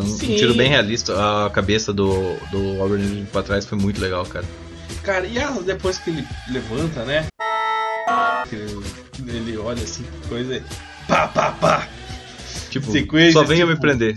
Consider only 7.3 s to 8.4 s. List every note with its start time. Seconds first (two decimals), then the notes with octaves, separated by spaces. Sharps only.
7.40 A4 E5 A#5
8.07 B3 A#4 F5 C#6 E6
8.24 D#5 A5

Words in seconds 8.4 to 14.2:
Que ele, ele olha assim, coisa. e Pá, pá, pá. Tipo, Sequência, só venha tipo, me prender.